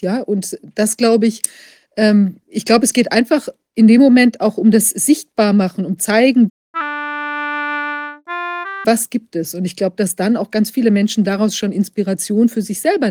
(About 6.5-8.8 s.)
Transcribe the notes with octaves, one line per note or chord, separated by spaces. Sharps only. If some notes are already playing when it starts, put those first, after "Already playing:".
E4
D4
F4
G4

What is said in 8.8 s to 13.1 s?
was gibt es. Und ich glaube, dass dann auch ganz viele Menschen daraus schon Inspiration für sich selber